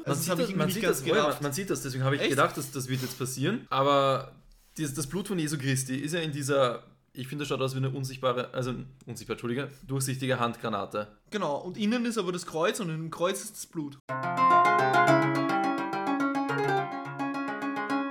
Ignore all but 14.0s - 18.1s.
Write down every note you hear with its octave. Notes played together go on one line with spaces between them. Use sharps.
C3
F3
C4
C3 F4
G#3 F4
C3 G4
G#3 F4
C#3 E4
C#3
C#4
G3
C#4
G3
G3
C#4
C#4
C#4
C#3 A#4
G#4
C#3 G4
G3 F4
C#4
C#3
C#4
C#4
G#3
C#4
G#3
C#4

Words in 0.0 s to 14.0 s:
Man das sieht habe das, ich man nicht ganz das, wohl, man, man sieht das, deswegen habe ich Echt? gedacht, dass das wird jetzt passieren. Aber dieses, das Blut von Jesu Christi ist ja in dieser, ich finde, das schaut aus wie eine unsichtbare, also unsichtbar, Entschuldige, durchsichtige Handgranate. Genau, und innen ist aber das Kreuz und im Kreuz ist das Blut.